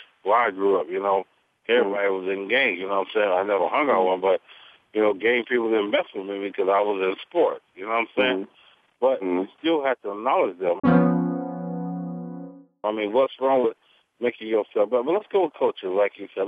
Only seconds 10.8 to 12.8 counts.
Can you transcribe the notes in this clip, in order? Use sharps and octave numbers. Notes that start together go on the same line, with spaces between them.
F3 B3 C#4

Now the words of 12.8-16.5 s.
I mean, what's wrong with making yourself? But, but let's go with culture, like you said.